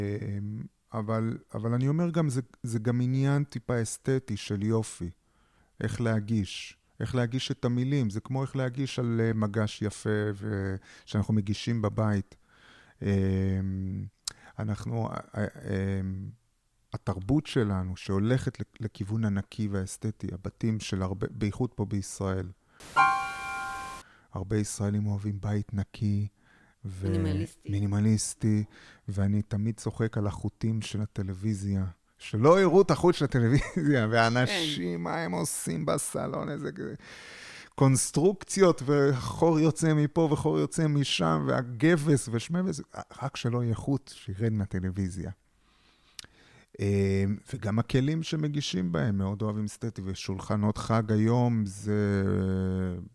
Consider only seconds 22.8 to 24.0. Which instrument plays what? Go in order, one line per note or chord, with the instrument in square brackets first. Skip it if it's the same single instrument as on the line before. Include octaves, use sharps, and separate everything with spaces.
[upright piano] G5 C6 C#6 F6